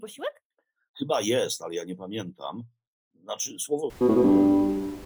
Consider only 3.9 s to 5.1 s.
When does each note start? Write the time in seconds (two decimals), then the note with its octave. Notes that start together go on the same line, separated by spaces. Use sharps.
4.01 B2
4.08 A2
4.16 B2
4.23 G2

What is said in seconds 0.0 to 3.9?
posiłek? Chyba jest, ale ja nie pamiętam. Znaczy słowo